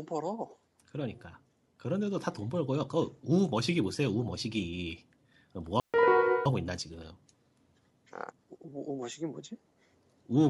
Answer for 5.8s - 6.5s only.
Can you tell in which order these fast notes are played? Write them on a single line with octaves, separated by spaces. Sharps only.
A#4 B5 B4 F#4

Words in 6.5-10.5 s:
하고 있나 지금? 뭐, 뭐, 뭐시긴 뭐지? 우